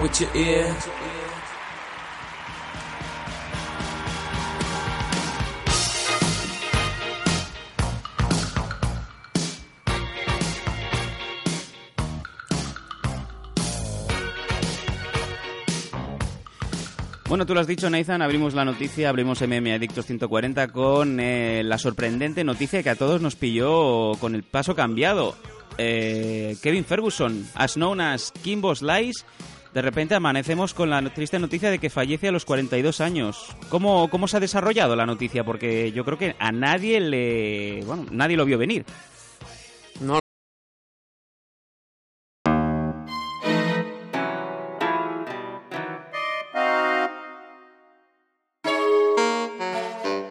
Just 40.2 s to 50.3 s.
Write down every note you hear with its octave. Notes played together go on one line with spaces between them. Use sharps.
D#2
C6
E3 F3 A3 D#4 B4 D#5
C3 E3 F#3 G3 C#4
E3 F#3 A3 E4 F4 G#4
B2 G3
D#3 E3 F#3
D5 D#5 C6
C4 D#4 F#4 D#5 F5
D#4 G#4 C#5
A#3
F#3
A3
G2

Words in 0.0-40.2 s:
with? Bueno, tú lo has dicho, Nathan, abrimos la noticia, abrimos MM Adictos 140 con eh, la sorprendente noticia que a todos nos pilló con el paso cambiado. Eh, Kevin Ferguson, as known as Kimbo Slice, de repente amanecemos con la triste noticia de que fallece a los 42 años. ¿Cómo, cómo se ha desarrollado la noticia? Porque yo creo que a nadie le... Bueno, nadie lo vio venir. No,